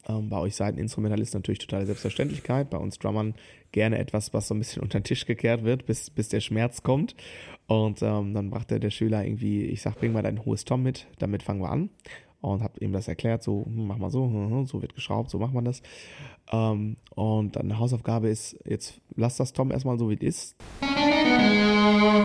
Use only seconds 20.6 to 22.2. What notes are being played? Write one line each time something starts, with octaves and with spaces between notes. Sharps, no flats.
C#4
D4
D#4
B3
G#3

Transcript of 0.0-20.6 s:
Ähm, bei euch Seiteninstrumentalisten natürlich totale Selbstverständlichkeit, bei uns Drummern gerne etwas, was so ein bisschen unter den Tisch gekehrt wird, bis, bis der Schmerz kommt. Und ähm, dann brachte der Schüler irgendwie, ich sag, bring mal dein hohes Tom mit, damit fangen wir an und habe ihm das erklärt, so hm, mach mal so, hm, hm, so wird geschraubt, so macht man das. Ähm, und dann eine Hausaufgabe ist, jetzt lass das Tom erstmal so wie es ist